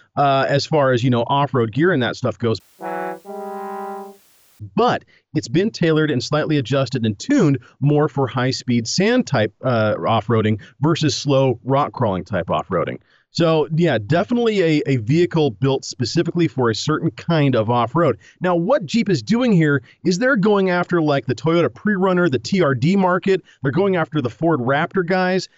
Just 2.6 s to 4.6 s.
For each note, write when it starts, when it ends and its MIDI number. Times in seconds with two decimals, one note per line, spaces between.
2.81 3.11 52
2.81 3.11 54
3.26 4.11 55
3.26 4.11 56